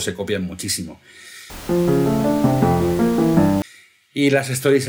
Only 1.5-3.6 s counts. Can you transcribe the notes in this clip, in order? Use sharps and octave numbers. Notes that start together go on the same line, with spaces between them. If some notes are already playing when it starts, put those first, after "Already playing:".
F3
C#3
A3
D4
C3
F2
F3
A#3
E3
G2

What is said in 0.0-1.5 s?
se copian muchísimo.